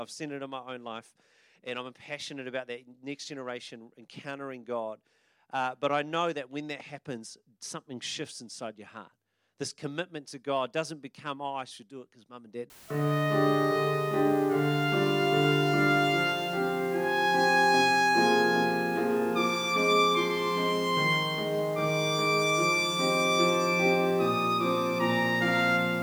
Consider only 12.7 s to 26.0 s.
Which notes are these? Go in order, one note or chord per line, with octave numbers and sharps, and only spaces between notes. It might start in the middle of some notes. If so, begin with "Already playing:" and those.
D3 D#5
G#3 D4 G4
D3
G#3 D4 G4
D3 F5
G3 D4 F4
D3
G3 D4 F4
F3
C4 G4
F3 G#5
C4 G4
C3
F3 A#3 F4 G#4
C3
F3 A#3 F4 G#4
F3 D6
G#3 C4 D6
F3 C6
G#3 C4
D#3
G#3 D#4
D#3 D6
G#3 D#4
F3
C4 D#4 G4
F3
C4 D#4 G4
A#2 D#6
F3 C4 D6
A#2 A#5
F3 C4 F5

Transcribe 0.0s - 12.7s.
I've seen it in my own life, and I'm passionate about that next generation encountering God. Uh, but I know that when that happens, something shifts inside your heart. This commitment to God doesn't become, oh, I should do it because mum and dad.